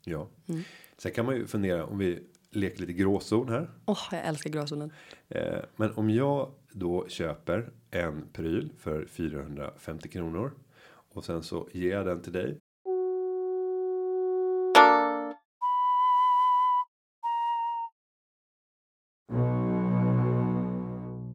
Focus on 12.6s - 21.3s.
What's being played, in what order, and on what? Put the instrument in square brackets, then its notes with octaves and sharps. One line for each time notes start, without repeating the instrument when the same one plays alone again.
[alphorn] F#4
[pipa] A#3 D4 A4
[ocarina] B5
A#5
[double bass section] B1 B2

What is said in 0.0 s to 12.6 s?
Ja. Sen kan man ju fundera om vi leker lite gråzon här. Åh, jag älskar gråzonen. Eh, men om jag då köper en pryl för 450 kronor. Och sen så ger jag den till dig.